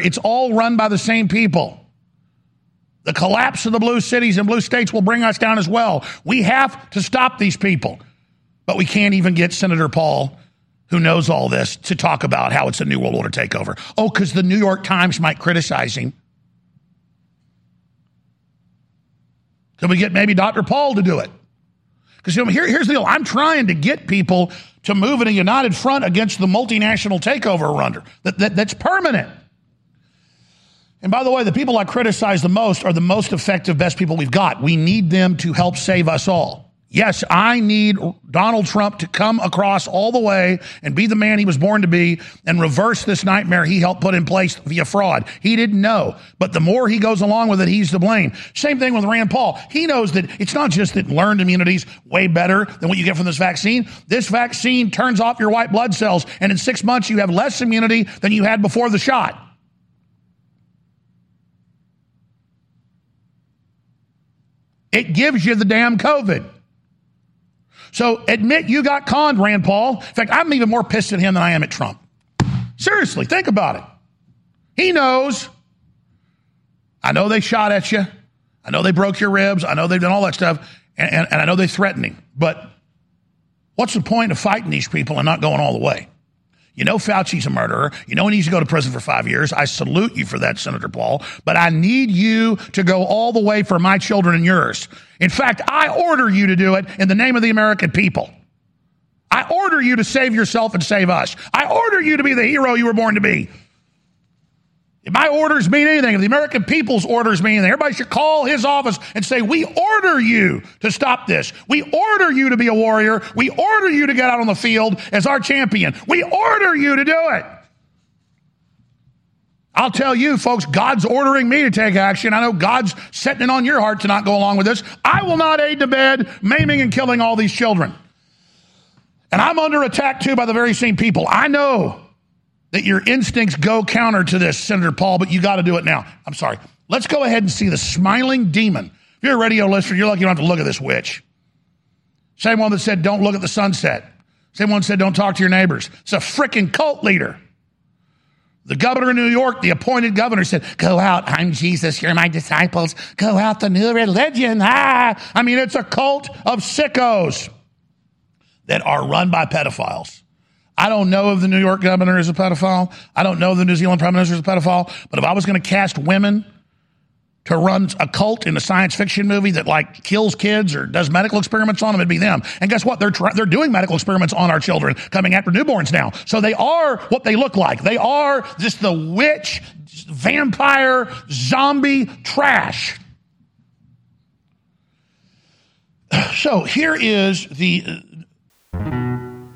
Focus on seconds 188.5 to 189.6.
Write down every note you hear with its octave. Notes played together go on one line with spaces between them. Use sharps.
F2
G#2
D#3
B2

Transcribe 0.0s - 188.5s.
It's all run by the same people. The collapse of the blue cities and blue states will bring us down as well. We have to stop these people. But we can't even get Senator Paul, who knows all this, to talk about how it's a New World Order takeover. Oh, because the New York Times might criticize him. Can we get maybe Dr. Paul to do it? Because you know, here, here's the deal. I'm trying to get people to move in a united front against the multinational takeover under. That, that, that's permanent. And by the way, the people I criticize the most are the most effective, best people we've got. We need them to help save us all. Yes, I need Donald Trump to come across all the way and be the man he was born to be and reverse this nightmare he helped put in place via fraud. He didn't know, but the more he goes along with it, he's to blame. Same thing with Rand Paul. He knows that it's not just that learned immunity's way better than what you get from this vaccine. This vaccine turns off your white blood cells, and in six months, you have less immunity than you had before the shot. It gives you the damn COVID. So admit you got conned, Rand Paul. In fact, I'm even more pissed at him than I am at Trump. Seriously, think about it. He knows. I know they shot at you. I know they broke your ribs. I know they've done all that stuff. And, and, and I know they threatened him. But what's the point of fighting these people and not going all the way? You know Fauci's a murderer. You know he needs to go to prison for five years. I salute you for that, Senator Paul. But I need you to go all the way for my children and yours. In fact, I order you to do it in the name of the American people. I order you to save yourself and save us. I order you to be the hero you were born to be. If my orders mean anything, if the American people's orders mean anything, everybody should call his office and say, We order you to stop this. We order you to be a warrior. We order you to get out on the field as our champion. We order you to do it. I'll tell you, folks, God's ordering me to take action. I know God's setting it on your heart to not go along with this. I will not aid to bed maiming and killing all these children. And I'm under attack too by the very same people. I know that your instincts go counter to this, Senator Paul, but you got to do it now. I'm sorry. Let's go ahead and see the smiling demon. If you're a radio listener, you're lucky you don't have to look at this witch. Same one that said, don't look at the sunset. Same one said, don't talk to your neighbors. It's a freaking cult leader. The governor of New York, the appointed governor, said, Go out, I'm Jesus, you're my disciples. Go out, the new religion. Ah! I mean, it's a cult of sickos that are run by pedophiles. I don't know if the New York governor is a pedophile. I don't know if the New Zealand prime minister is a pedophile. But if I was going to cast women to run a cult in a science fiction movie that like kills kids or does medical experiments on them, it'd be them. And guess what? They're try- they're doing medical experiments on our children, coming after newborns now. So they are what they look like. They are just the witch, vampire, zombie trash. So here is the uh,